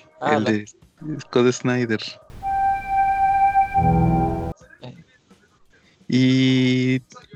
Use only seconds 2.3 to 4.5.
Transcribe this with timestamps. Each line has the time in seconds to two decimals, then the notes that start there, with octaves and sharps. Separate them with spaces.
2.42 G5
3.75 B1 E2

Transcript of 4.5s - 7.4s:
Eh. Y